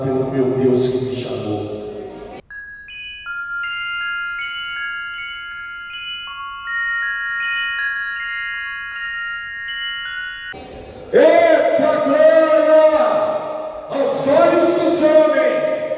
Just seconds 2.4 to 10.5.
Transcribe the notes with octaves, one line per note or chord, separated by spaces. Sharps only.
G#6
D#7 F#7
F6
C7 F7
G#6
C#7 F#7
G#6
C#7 F#7
G#6
D#7 F#7
C#6
F6 A#6
G#6
D#7 F#7
G#6
C7 F7
C#6
F6 A#6 F7
F6
C7 F#7
F#6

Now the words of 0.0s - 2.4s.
pelo meu Deus que me chamou.